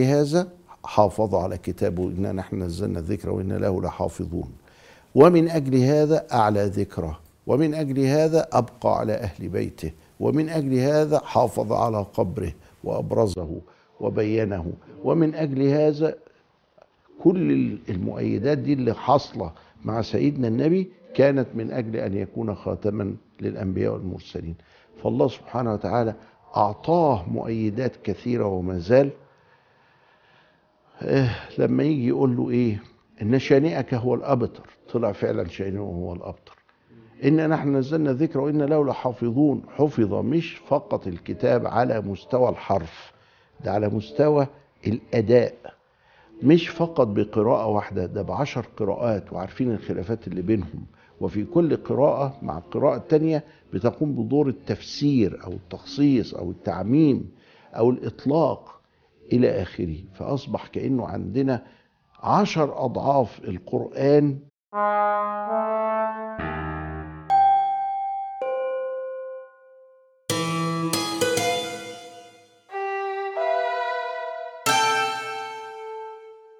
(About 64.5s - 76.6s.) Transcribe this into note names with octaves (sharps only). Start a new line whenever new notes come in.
G#3
A3
D#2
G5
C5
E3
G#4
B4
F5
G4
B4 E5 F5
A4 G5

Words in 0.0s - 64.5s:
هذا حافظ على كتابه. إنا نحن نزلنا الذكر وإنا له لحافظون. ومن أجل هذا أعلى ذكره ومن أجل هذا أبقى على أهل بيته ومن أجل هذا حافظ على قبره وأبرزه وبينه ومن أجل هذا كل المؤيدات دي اللي حاصلة مع سيدنا النبي كانت من أجل أن يكون خاتما للأنبياء والمرسلين. فالله سبحانه وتعالى أعطاه مؤيدات كثيرة وما زال آه، لما يجي يقول له إيه؟ إن شانئك هو الأبتر. طلع فعلا شانئه هو الأبتر. إنا نحن نزلنا الذكر وإنا له لحافظون. حفظ مش فقط الكتاب على مستوى الحرف ده على مستوى الأداء. مش فقط بقراءة واحدة ده بعشر قراءات وعارفين الخلافات اللي بينهم. وفي كل قراءة مع القراءة التانية بتقوم بدور التفسير أو التخصيص أو التعميم أو الإطلاق إلى آخره. فأصبح كأنه عندنا عشر أضعاف القرآن